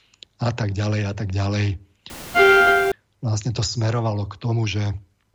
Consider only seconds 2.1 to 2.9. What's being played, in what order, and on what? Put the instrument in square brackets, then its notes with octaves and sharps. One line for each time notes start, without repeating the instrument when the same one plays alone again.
[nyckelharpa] G4 F5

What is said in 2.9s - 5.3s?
Vlastne to smerovalo k tomu, že